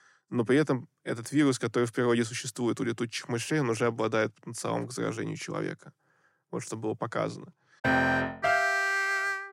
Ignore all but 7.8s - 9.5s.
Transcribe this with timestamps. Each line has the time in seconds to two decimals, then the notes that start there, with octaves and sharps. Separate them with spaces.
7.85 F1 C3 G5
8.44 G4 E5 F5 G6